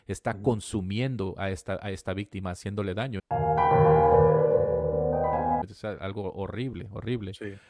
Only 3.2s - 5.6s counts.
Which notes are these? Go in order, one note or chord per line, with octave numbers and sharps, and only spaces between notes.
D#2 F5 G#5
G5 B5
D#2
F5 G#5
D#2 B4 D5
B4
C5
D#2
B4 D5
B3 C5
D#5 G5
B5
B3 F5 G#5